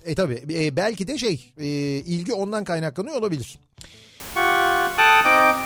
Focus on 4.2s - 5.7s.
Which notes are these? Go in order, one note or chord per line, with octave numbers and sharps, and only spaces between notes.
F4 G4 F#5 C#6
A4 G5 A5 D#6 F#6
C4 D#4 D#5 G5 D6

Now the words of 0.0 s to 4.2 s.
E tabi belki de şey e, ilgi ondan kaynaklanıyor olabilir.